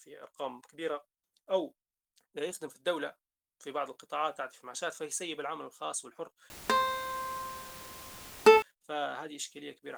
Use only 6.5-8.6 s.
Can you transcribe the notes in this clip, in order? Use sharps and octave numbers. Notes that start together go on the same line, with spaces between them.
C5
A4